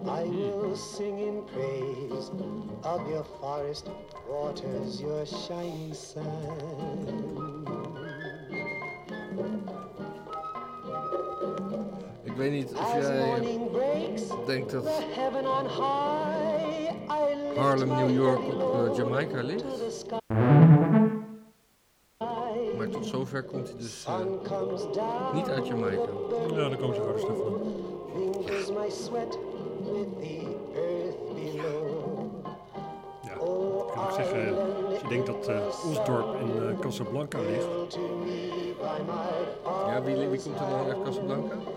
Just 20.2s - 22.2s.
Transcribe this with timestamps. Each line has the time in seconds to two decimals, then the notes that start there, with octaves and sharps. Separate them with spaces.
20.30 A2
20.40 B2
20.49 D3
20.59 E3
20.70 D3
20.81 E3
20.92 A3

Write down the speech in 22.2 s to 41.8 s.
Maar tot zover komt hij dus eh, niet uit Jamaica. Ja, dan komen ze the earth below. Ja, ik kan ook zeggen, als je denkt dat eh ons dorp in eh, Casablanca ligt. Ja, wie, wie komt er dan uit Casablanca?